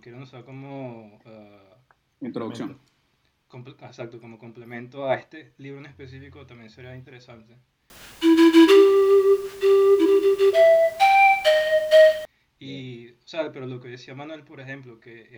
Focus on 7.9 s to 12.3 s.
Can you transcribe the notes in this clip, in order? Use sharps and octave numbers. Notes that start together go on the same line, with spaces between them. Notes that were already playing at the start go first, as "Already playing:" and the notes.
E4
E4
E4
G4
G4
E4
G4
G4
G4
E5
G5
D#5
D#5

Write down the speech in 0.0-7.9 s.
quieren usar como. ah, Introducción. exacto, como complemento a este libro en específico, también sería interesante.